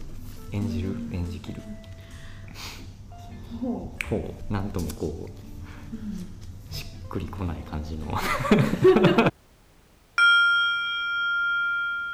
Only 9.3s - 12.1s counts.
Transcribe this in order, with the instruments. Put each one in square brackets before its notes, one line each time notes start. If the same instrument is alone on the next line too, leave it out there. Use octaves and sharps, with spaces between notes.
[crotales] F6 D7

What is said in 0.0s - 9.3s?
演じる演じきる。ほ方なんともこうしっくりこない感じの。